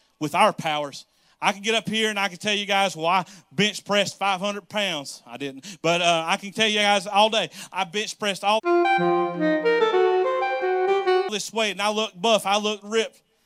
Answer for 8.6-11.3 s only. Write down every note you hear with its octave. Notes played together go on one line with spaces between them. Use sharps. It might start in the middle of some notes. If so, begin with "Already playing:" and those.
F4
G5
F3
D#4
A#4
A4
F#4
C5
G5
F#4
G4
F#4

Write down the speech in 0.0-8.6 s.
with our powers. I can get up here and I can tell you guys, well, I bench pressed 500 pounds. I didn't, but uh, I can tell you guys all day, I bench pressed all